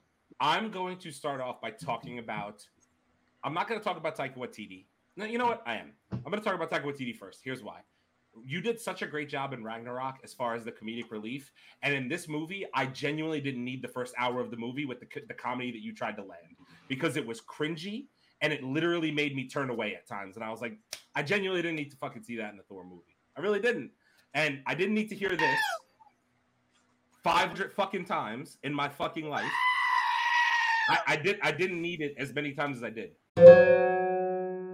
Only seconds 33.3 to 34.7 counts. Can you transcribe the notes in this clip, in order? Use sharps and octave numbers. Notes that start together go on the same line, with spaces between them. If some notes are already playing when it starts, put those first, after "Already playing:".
F3
F#3